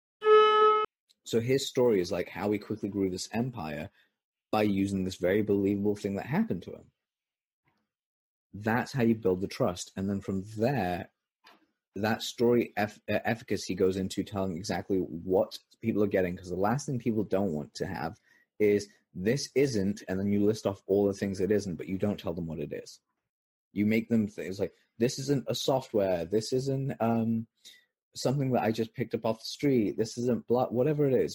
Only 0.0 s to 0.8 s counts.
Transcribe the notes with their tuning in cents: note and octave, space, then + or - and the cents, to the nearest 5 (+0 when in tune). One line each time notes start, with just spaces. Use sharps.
A4 -45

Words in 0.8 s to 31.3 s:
So his story is like how he quickly grew this empire by using this very believable thing that happened to him. That's how you build the trust. And then from there, that story eff- uh, efficacy goes into telling exactly what people are getting. Because the last thing people don't want to have is this isn't, and then you list off all the things it isn't, but you don't tell them what it is. You make them things like this isn't a software. This isn't um, something that I just picked up off the street. This isn't blah, whatever it is.